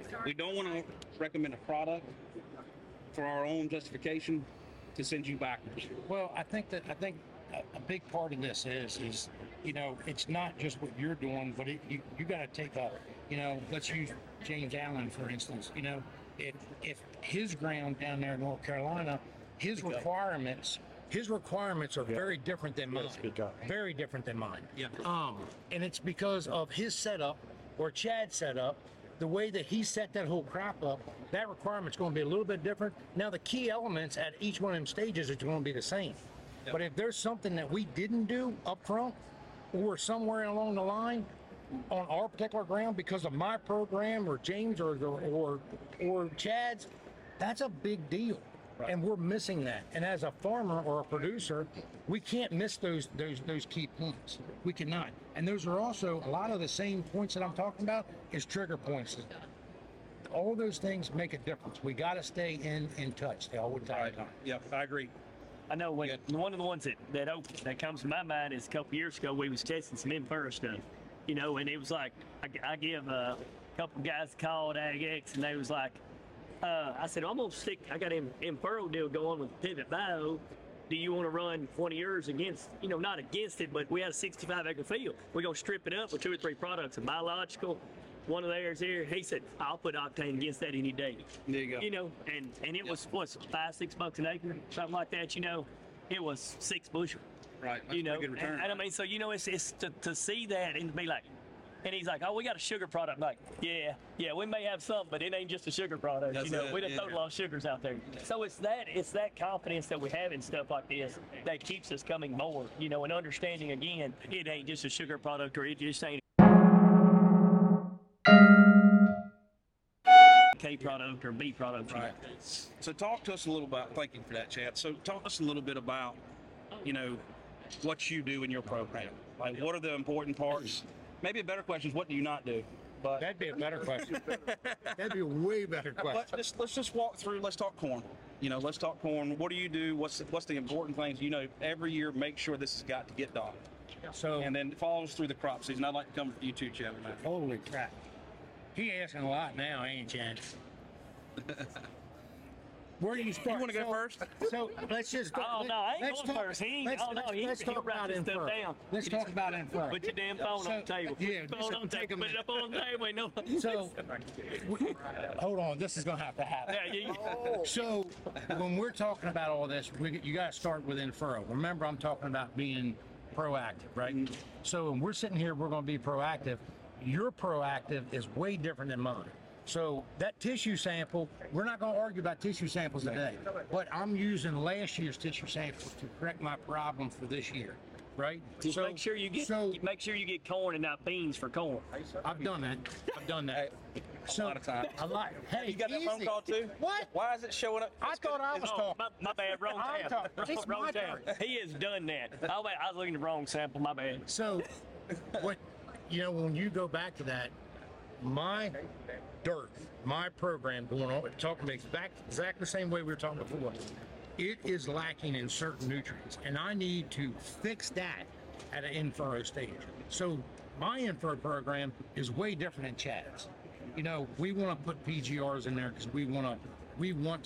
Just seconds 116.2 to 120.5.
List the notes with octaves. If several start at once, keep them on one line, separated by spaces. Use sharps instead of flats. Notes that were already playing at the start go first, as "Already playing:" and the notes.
F3 F#3 G#3
G3 G#3 D#5 F5 F6 B6
F#5